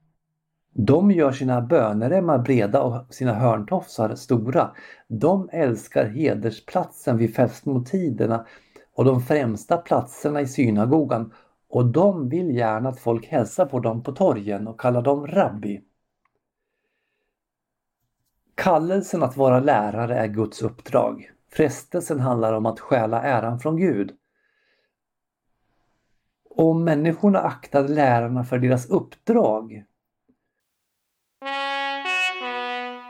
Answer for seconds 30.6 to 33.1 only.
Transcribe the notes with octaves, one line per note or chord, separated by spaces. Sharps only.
C#4
F#4
B3